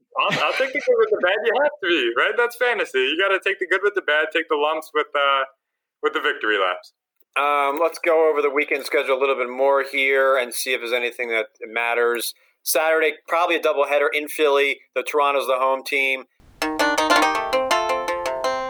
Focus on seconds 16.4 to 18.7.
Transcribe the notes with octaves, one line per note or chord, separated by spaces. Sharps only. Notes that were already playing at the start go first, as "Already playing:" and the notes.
D#3
D#3 D4
D#3 D#4
D4 F4
D#3
D#4 G4
A3
C4
A3 F4 A4
C4
F3
C3
C4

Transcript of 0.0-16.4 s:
I'll, I'll take the good with the bad. You have to be right. That's fantasy. You got to take the good with the bad. Take the lumps with uh with the victory laps. Um, let's go over the weekend schedule a little bit more here and see if there's anything that matters. Saturday, probably a doubleheader in Philly. The Toronto's the home team.